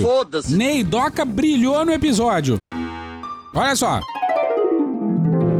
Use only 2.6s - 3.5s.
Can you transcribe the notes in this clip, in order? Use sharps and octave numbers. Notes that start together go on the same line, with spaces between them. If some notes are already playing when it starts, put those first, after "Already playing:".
E2
D6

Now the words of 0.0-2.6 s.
Foda-se. Neidoca brilhou no episódio.